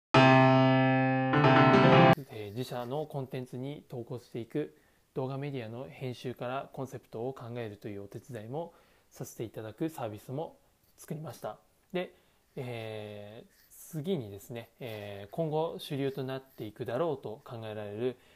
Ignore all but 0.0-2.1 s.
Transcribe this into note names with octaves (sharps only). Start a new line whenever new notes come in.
C3
D3
C3
D3
G3
F3
C3 E3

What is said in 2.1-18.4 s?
えー、自社のコンテンツに投稿していく動画メディアの編集からコンセプトを考えるというお手伝いもさせていただくサービスも作りました。で、えー、次にですね、えー、今後主流となっていくだろうと考えられる